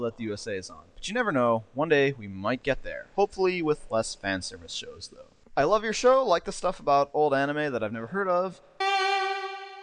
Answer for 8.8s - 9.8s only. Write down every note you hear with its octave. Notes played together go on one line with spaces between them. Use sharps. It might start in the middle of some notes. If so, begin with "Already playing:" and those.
Already playing: G4